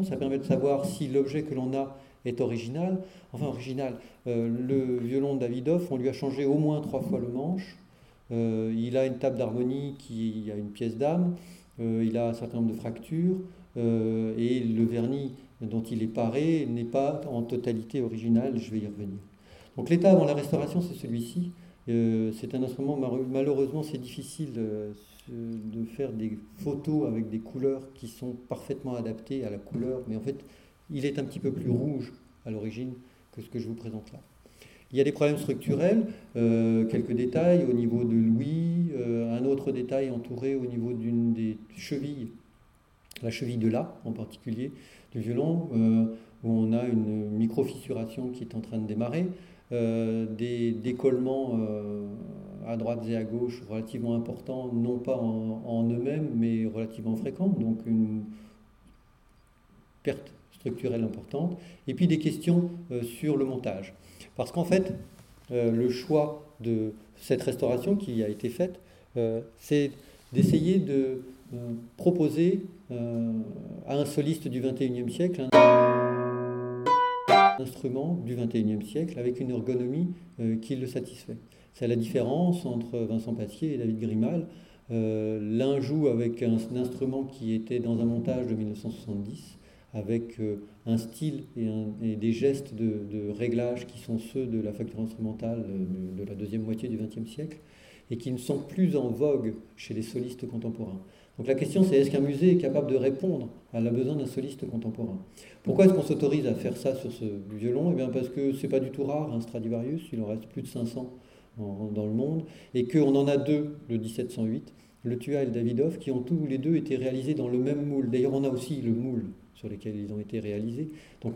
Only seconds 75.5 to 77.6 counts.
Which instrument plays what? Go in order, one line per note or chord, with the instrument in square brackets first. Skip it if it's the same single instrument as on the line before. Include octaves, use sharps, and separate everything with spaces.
[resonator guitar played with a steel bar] B2 A#3 C#4 A#4 C#5 D#5
B4
G3 G4 C5 D#5 F5 G5